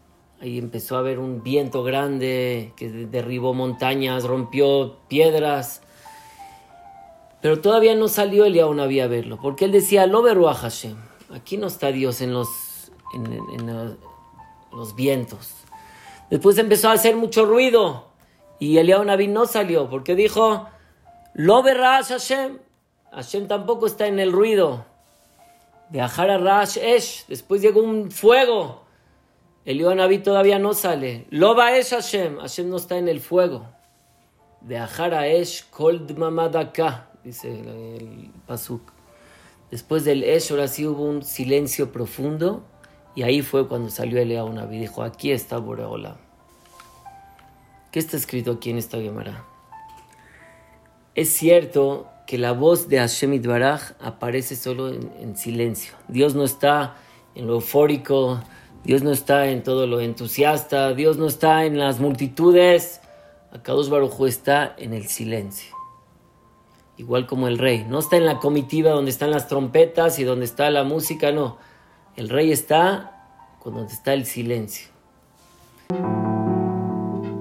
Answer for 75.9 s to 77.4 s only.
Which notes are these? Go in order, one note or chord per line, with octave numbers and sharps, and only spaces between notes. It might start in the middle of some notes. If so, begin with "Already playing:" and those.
Already playing: F3 F#3
A2
A2
F#3
A2
A2
G3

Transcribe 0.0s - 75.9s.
Ahí empezó a haber un viento grande que derribó montañas, rompió piedras. Pero todavía no salió Eliyahu Naví a verlo, porque él decía, lo a Hashem. Aquí no está Dios en los, en, los vientos. Después empezó a hacer mucho ruido y Eliyahu Naví no salió, porque dijo, lo verás Hashem. Hashem tampoco está en el ruido. Viajar a Rash Esh. Después llegó un fuego. Eliyahu Naví todavía no sale. Lo va Esh Hashem. Hashem no está en el fuego. Viajar a Esh Kol Mamadaka dice el, Pasuk. Después del Esh, ahora sí hubo un silencio profundo y ahí fue cuando salió Eliyahu Naví. Dijo, aquí está Boreola. ¿Qué está escrito aquí en esta Gemara? Es cierto que la voz de Hashem Baraj aparece solo en, silencio. Dios no está en lo eufórico, Dios no está en todo lo entusiasta, Dios no está en las multitudes. Akadosh Baruj está en el silencio igual como el rey. No está en la comitiva donde están las trompetas y donde está la música, no. El rey está donde está el silencio.